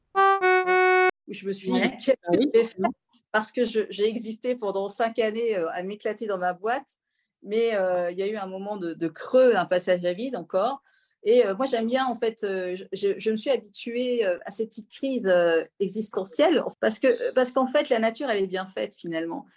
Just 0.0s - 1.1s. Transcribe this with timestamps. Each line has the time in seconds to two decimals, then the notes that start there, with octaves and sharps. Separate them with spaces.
0.16 G4
0.42 F#4
0.67 F#4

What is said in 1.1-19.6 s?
où je me suis dit, qu'est-ce que j'ai fait Parce que j'ai existé pendant cinq années euh, à m'éclater dans ma boîte mais il y a eu un moment de, de, creux, un passage à vide encore. Et moi, j'aime bien, en fait, je, je, me suis habituée à ces petites crises existentielles parce que parce qu'en fait, la nature, elle est bien faite finalement.